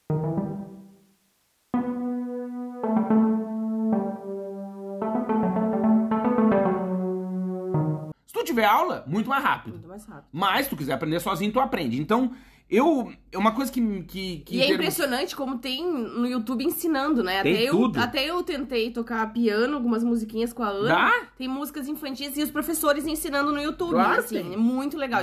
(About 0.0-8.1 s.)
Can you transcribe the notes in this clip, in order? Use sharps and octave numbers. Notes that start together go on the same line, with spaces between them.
D#3
E3
G3
B3
A3
G3
A3
G3
A3
B3
A3
F#3
A3
G3
A3
A3
B3
A3
G3
F#3
D#3